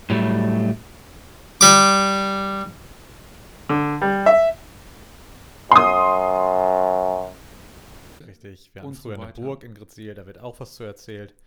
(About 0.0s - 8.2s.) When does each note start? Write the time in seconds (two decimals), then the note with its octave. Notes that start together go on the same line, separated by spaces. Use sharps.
0.10 A2 F#3 G3 A3
1.61 G3 D6
3.69 D3
4.02 G3
4.26 E5
5.71 F#2 C6 D#6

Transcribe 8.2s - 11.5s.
Richtig. Wir hatten Und so früher eine. Burg in Grezil, da wird auch was zu erzählt.